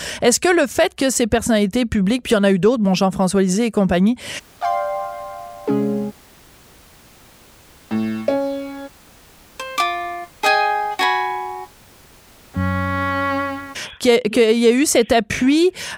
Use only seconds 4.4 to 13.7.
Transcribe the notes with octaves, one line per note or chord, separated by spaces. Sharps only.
D5 F5 G5 C6
C3 G#3 C#4 G#4
A2
C#4
C5
F4 D6
G#4 D#5 G5 G#5
F#4 G#5 B5
F#2 C#4